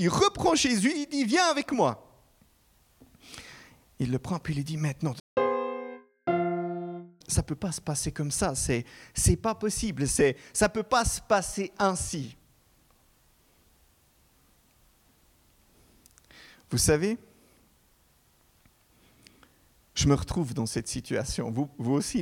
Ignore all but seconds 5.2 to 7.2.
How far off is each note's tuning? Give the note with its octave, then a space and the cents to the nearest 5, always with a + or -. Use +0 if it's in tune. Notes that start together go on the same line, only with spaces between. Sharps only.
B3 +0 G#4 -30 C5 +0
F3 +0 F4 +0 F5 -40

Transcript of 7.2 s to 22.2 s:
ça peut pas se passer comme ça, c'est c'est pas possible, c'est ça peut pas se passer ainsi. Vous savez, je me retrouve dans cette situation. Vous, vous aussi,